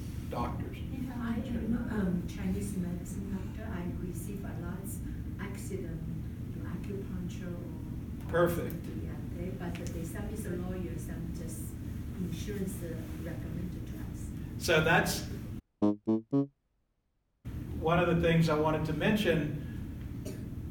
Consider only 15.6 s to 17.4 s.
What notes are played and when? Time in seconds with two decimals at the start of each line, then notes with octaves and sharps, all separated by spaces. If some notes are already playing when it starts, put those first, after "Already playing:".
15.82 G#2
16.08 A2
16.33 C#3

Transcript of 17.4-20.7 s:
one of the things I wanted to mention.